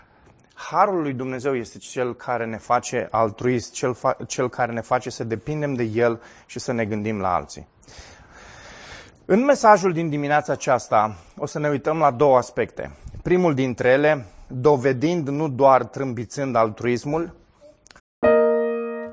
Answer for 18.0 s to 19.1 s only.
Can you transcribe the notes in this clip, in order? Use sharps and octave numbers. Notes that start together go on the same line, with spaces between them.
A#3 D#5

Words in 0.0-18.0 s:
Harul lui Dumnezeu este cel care ne face altruist, cel, fa- cel care ne face să depindem de El și să ne gândim la alții. În mesajul din dimineața aceasta o să ne uităm la două aspecte. Primul dintre ele, dovedind nu doar trâmbițând altruismul,